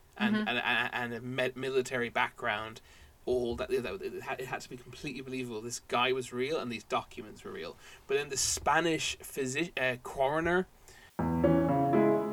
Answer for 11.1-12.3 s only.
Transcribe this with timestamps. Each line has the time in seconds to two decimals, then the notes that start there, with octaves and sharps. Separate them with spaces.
11.19 E2
11.44 E3 C#4
11.68 C#3
11.93 G#3 E4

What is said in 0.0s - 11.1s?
and Mm-hmm. and, and, a military background. All that, that it, had, it had to be completely believable. This guy was real, and these documents were real. But then the Spanish physi- uh, coroner